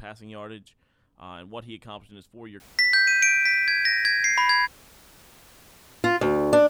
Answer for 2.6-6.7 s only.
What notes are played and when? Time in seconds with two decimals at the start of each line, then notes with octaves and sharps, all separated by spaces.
2.79 B6
2.93 G6
3.07 D#7
3.22 D7
3.45 B6
3.68 G#6
3.85 A#6
4.05 G#6
4.24 C7
4.38 B5
4.49 G#6
6.04 F4
6.21 D2
6.53 D4